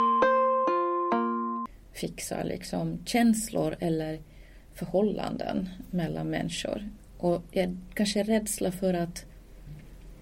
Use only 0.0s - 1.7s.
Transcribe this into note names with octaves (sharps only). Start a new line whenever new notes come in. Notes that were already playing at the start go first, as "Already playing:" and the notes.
Already playing: A#3 C6
C5
F4
A#3